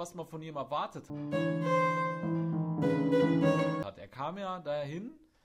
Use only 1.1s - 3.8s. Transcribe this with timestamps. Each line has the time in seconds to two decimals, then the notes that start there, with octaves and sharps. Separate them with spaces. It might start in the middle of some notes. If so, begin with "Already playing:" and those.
Already playing: D3
1.32 E3 C#5
1.62 C5
2.23 E3
2.52 D#3
2.77 D3
2.82 C#3 B4
3.12 B4
3.22 E3
3.42 D#3 C#5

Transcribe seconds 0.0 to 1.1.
was man von ihm erwartet